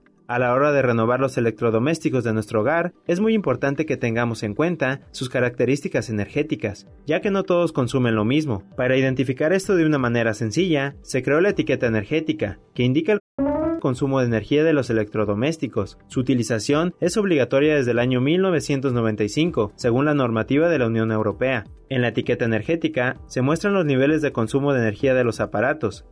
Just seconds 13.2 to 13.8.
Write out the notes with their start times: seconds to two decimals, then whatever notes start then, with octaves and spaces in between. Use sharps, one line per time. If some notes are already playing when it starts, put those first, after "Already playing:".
13.38 C#4
13.46 D4
13.55 D#4
13.62 E4